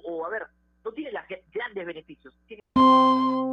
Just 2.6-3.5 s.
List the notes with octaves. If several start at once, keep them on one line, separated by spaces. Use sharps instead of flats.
C4 C6